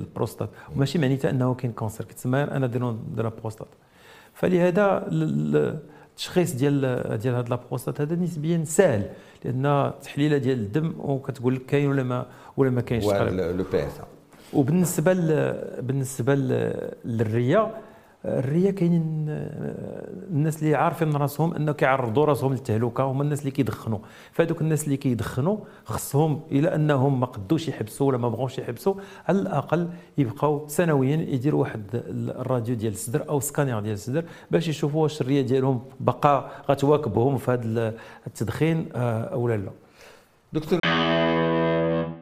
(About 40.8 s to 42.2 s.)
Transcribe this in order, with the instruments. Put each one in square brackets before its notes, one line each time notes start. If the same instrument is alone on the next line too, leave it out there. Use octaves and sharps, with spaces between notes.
[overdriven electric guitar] E2